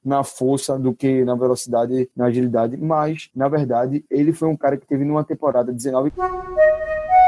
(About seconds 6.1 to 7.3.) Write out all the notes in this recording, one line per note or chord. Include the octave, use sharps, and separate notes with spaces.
F#4
D#5
D#5
F#5